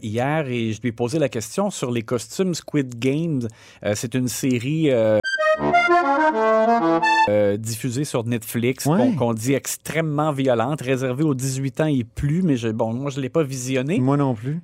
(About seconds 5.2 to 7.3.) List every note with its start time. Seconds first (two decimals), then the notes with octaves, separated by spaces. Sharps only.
5.25 G6
5.39 D#5
5.56 D2
5.73 F5
5.89 F4
6.02 C#4
6.17 D#4
6.32 A3
6.65 A#3
6.79 E3
7.03 A5